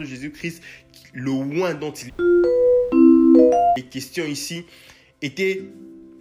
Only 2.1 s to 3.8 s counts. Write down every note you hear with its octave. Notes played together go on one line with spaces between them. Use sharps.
F4
B4
C4 E4
B4 D#5
F5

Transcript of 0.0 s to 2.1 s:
de Jésus-Christ, le oin dont il